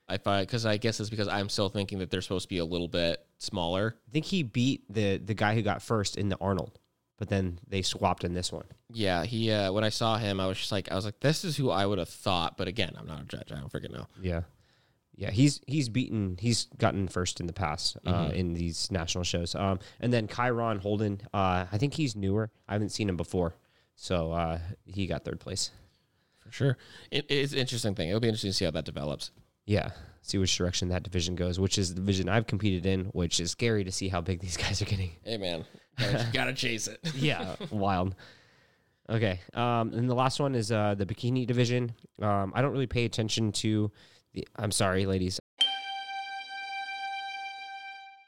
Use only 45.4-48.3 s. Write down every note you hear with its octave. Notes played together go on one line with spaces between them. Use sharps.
G5 G7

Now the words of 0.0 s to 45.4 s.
I because I guess it's because I'm still thinking that they're supposed to be a little bit smaller. I think he beat the the guy who got first in the Arnold, but then they swapped in this one. Yeah, he. Uh, when I saw him, I was just like, I was like, this is who I would have thought. But again, I'm not a judge. I don't freaking know. Yeah. Yeah, he's he's beaten he's gotten first in the past uh, in these national shows. Um, and then Kyron Holden, uh, I think he's newer. I haven't seen him before, so uh, he got third place. For sure, it, it's an interesting thing. It'll be interesting to see how that develops. Yeah, see which direction that division goes, which is the division I've competed in, which is scary to see how big these guys are getting. Hey man, gotta, gotta chase it. yeah, wild. Okay, um, and the last one is uh, the bikini division. Um, I don't really pay attention to. The, I'm sorry, ladies.